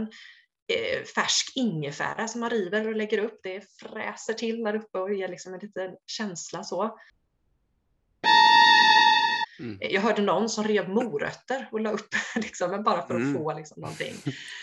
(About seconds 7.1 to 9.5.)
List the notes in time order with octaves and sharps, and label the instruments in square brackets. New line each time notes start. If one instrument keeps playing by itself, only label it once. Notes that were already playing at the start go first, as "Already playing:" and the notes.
[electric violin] A5 A#5